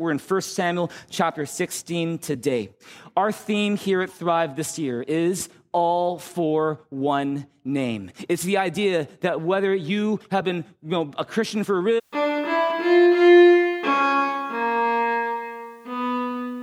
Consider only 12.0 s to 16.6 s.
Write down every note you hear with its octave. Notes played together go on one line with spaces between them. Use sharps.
D4
E4
F4
F4
C#4
A#3
B3